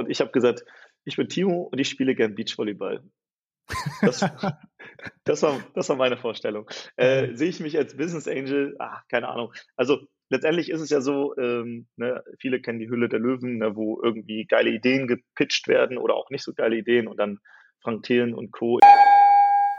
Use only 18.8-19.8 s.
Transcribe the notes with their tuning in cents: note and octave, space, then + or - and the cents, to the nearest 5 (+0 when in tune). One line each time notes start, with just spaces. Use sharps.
G#5 -45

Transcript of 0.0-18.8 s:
Und ich habe gesagt, ich bin Timo und ich spiele gern Beachvolleyball. Das, das, war, das war meine Vorstellung. Äh, Sehe ich mich als Business Angel? Ach, keine Ahnung. Also letztendlich ist es ja so, ähm, ne, viele kennen die Hülle der Löwen, ne, wo irgendwie geile Ideen gepitcht werden oder auch nicht so geile Ideen und dann Frank Thelen und Co.